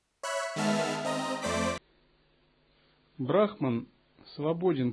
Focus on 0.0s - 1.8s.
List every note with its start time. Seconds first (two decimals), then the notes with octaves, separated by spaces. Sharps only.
0.23 C#5 E5 B5 F#6
0.56 D#3 G#3 B3 E5 A5 F6
1.05 C4 D#5 A#5
1.42 F2 A3 C5 D5 D6 B6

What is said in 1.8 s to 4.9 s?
Брахман свободен